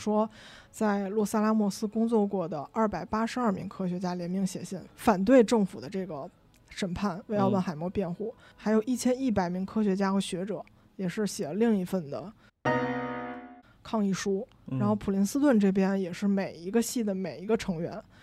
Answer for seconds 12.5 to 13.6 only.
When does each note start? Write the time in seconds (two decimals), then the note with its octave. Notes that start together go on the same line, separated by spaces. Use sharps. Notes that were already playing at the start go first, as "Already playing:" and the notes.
12.65 C2 B3 D#5 A#5